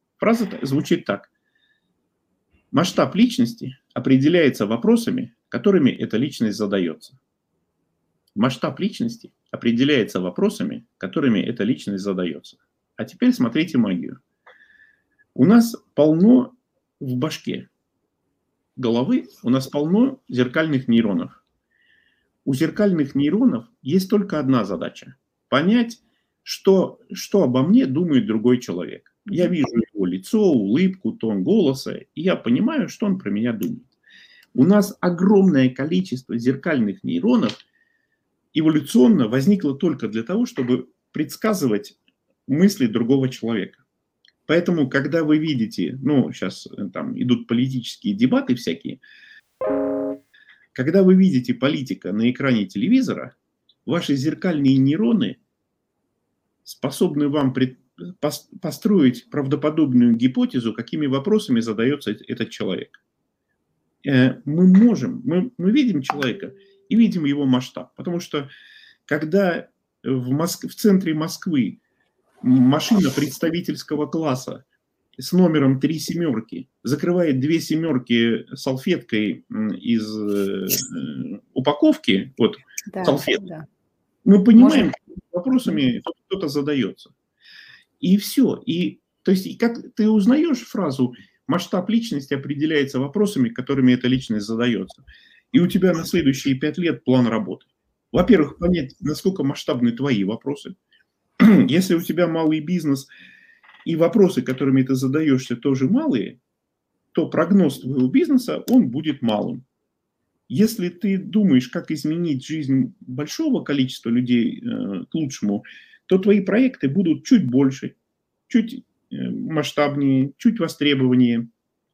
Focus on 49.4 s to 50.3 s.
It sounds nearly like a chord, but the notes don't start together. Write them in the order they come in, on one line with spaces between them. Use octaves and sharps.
C5 D#5 G#4 C#4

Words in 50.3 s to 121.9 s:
когда вы видите политика на экране телевизора, ваши зеркальные нейроны– способны вам пред, построить правдоподобную гипотезу, какими вопросами задается этот человек. Э, мы можем, мы, мы видим человека и видим его масштаб, потому что когда в, Моск... в центре Москвы машина представительского класса с номером три семерки закрывает две семерки салфеткой из э, упаковки, вот да, салфетки, да. мы понимаем, Можно вопросами кто-то задается. И все. И, то есть, как ты узнаешь фразу «масштаб личности определяется вопросами, которыми эта личность задается», и у тебя на следующие пять лет план работы. Во-первых, понять, насколько масштабны твои вопросы. Если у тебя малый бизнес и вопросы, которыми ты задаешься, тоже малые, то прогноз твоего бизнеса, он будет малым. Если ты думаешь, как изменить жизнь большого количества людей э, к лучшему, то твои проекты будут чуть больше, чуть э, масштабнее, чуть востребованнее.